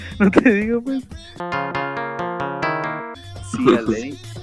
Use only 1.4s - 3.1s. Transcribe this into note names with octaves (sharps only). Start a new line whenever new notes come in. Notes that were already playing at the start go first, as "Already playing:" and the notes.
Already playing: F3
C#3 F4
C#3 F4
A#3
F3
C#3
D#3 E4
A#3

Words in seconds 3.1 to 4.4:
Sí, a ley.